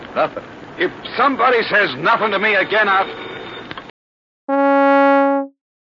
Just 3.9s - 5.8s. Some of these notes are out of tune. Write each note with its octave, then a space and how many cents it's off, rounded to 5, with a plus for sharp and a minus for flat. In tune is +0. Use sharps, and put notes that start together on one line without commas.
C#4 +0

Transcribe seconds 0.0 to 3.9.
Nothing. If somebody says nothing to me again, I'll.